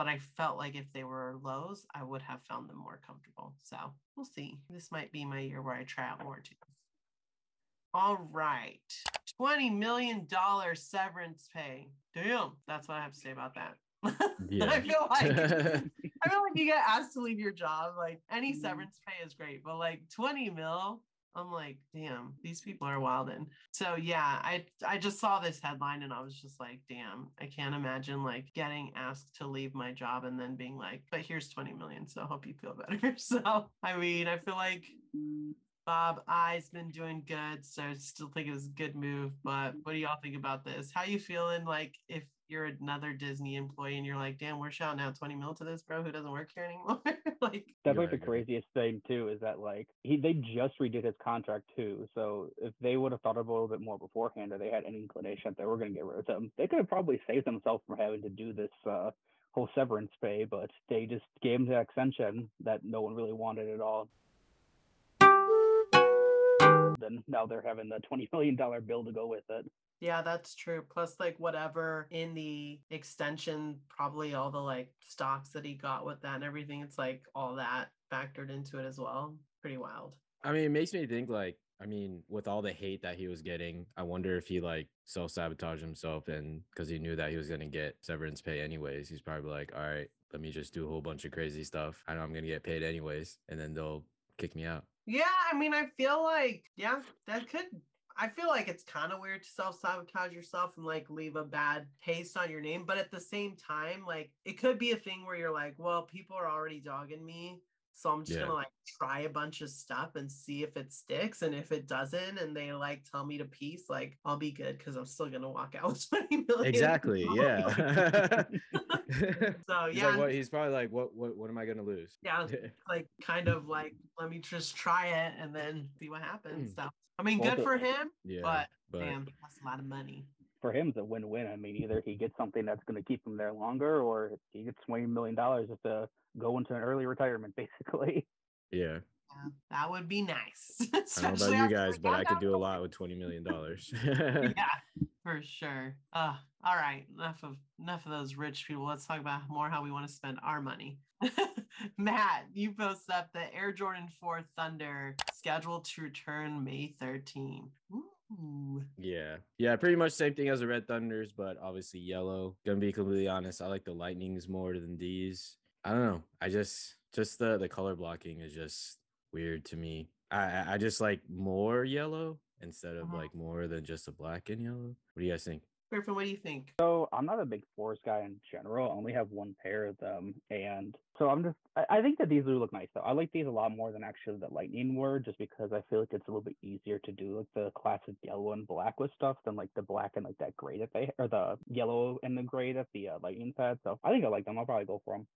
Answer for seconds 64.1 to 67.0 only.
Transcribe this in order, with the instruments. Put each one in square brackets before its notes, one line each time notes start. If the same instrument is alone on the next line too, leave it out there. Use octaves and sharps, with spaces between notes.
[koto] G4
[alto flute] A4
[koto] F#4 G#5 [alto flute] B4
[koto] D#3 G#3 G4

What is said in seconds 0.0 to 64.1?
But I felt like if they were lows, I would have found them more comfortable. So we'll see. This might be my year where I try out more too. All right. $20 million severance pay. Damn. That's what I have to say about that. Yeah. I feel like I feel like you get asked to leave your job. Like any Mhm. severance pay is great, but like 20 mil, I'm like, damn, these people are wildin'. So yeah, I I just saw this headline and I was just like, damn, I can't imagine like getting asked to leave my job and then being like, but here's 20 million, so I hope you feel better. So I mean, I feel like Bob Iger's been doing good, so I still think it was a good move. But what do y'all think about this? How you feeling? Like if you're another Disney employee and you're like, damn, we're shouting out 20 mil to this bro who doesn't work here anymore. like, That's You're like the craziest thing too, is that like he they just redid his contract too. So if they would have thought of a little bit more beforehand, or they had any inclination that they were going to get rid of him, they could have probably saved themselves from having to do this uh, whole severance pay. But they just gave him the extension that no one really wanted at all.